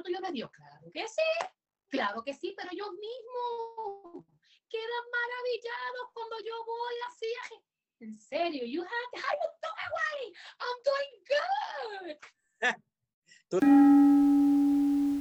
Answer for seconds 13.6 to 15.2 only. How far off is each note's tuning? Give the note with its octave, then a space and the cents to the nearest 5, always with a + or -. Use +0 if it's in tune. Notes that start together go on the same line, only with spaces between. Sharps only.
C#4 +45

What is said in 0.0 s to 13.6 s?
tuyo de Dios, claro que sí, claro que sí, pero ellos mismos quedan maravillados cuando yo voy así. En serio, you have, doing, I'm doing good. Tú